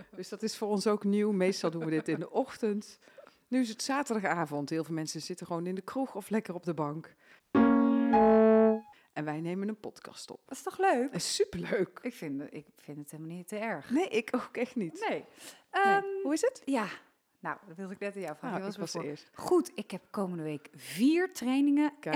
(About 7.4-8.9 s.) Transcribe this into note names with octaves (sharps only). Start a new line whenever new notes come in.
A#3 C#4
A3 G#5